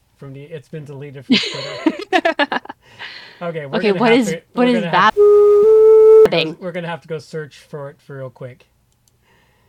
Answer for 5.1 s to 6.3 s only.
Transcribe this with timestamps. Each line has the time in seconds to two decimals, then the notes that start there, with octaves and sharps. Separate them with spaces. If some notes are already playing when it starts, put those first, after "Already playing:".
5.17 G#4
5.64 A4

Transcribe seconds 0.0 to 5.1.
from the. It's been deleted from Twitter. okay. We're Okay, what is- to- what we're is to